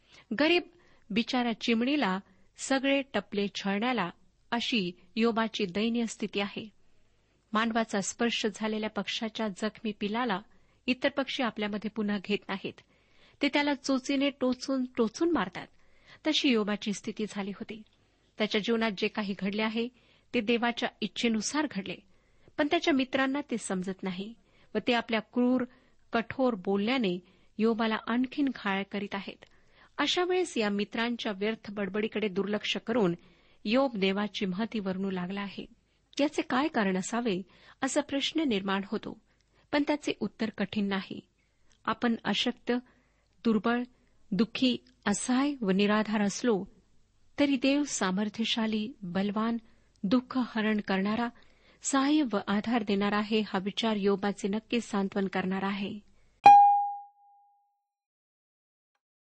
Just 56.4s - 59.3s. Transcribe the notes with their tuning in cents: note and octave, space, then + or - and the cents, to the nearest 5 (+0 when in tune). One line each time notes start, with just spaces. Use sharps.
G#5 -40